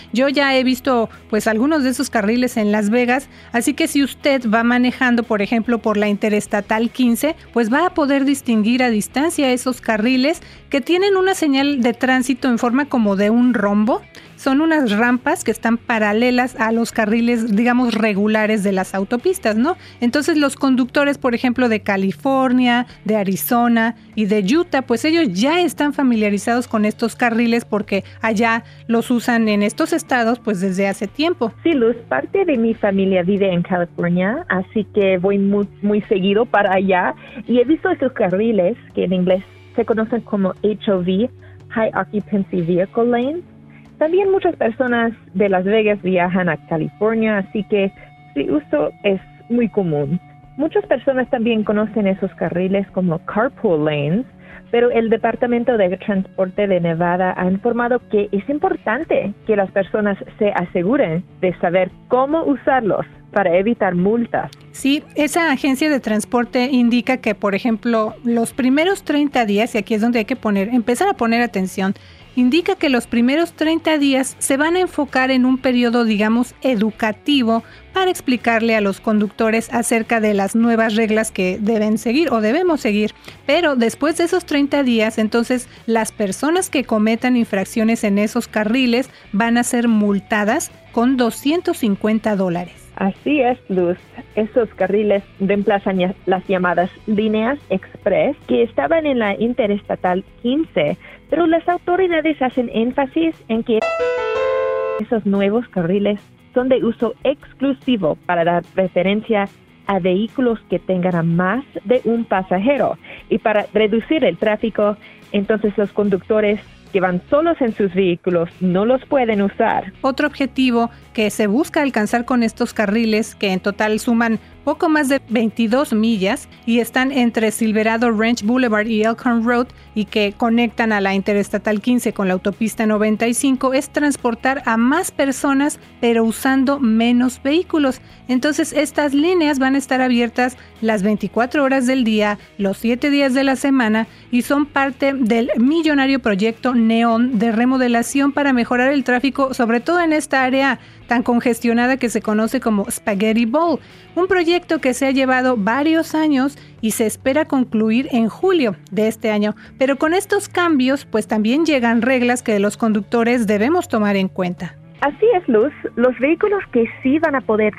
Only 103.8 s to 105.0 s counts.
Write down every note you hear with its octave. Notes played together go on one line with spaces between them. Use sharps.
E5
B4
A4
C5